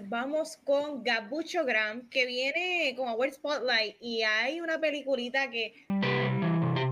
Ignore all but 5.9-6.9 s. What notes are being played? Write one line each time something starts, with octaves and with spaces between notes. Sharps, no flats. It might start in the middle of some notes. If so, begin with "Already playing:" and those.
Already playing: G3
C3 G4 B4
G3
E3
C3
G4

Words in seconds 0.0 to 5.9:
Vamos con Gabucho Gram, que viene con Award Spotlight y hay una peliculita que